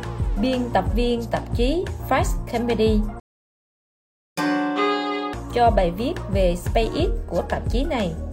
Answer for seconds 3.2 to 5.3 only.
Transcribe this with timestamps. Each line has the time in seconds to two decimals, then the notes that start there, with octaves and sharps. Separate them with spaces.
4.37 F#3 D4 C5
4.76 G#4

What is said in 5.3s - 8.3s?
cho bài viết về SpaceX của tạp chí này